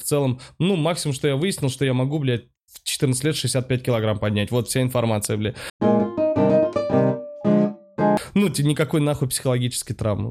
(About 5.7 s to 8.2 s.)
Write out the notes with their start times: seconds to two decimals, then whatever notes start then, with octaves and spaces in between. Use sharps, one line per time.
5.81 A#2 G#3 F4
6.00 F4
6.17 D#4
6.36 C3 D#3 G3 D4
6.50 D#4
6.62 F4
6.76 D5
6.90 C3 D#3 G3
7.44 D3 F3 G#3
7.98 D3 F3 G#3 C5